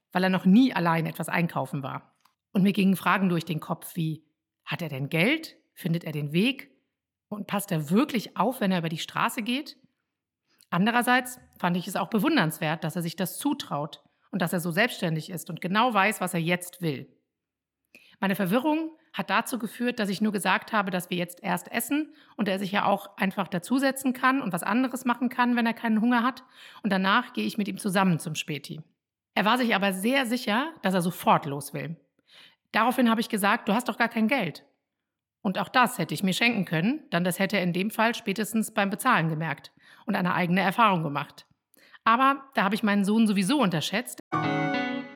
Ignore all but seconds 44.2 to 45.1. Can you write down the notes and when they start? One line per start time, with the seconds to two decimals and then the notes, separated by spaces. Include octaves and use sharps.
44.32 A#2 D#3 F#5 C#6 D6
44.44 D#3 G#3 C#4
44.74 B3